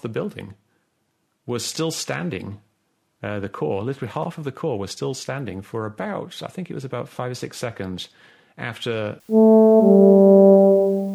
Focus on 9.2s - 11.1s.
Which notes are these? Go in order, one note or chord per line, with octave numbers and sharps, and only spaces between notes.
A3
G3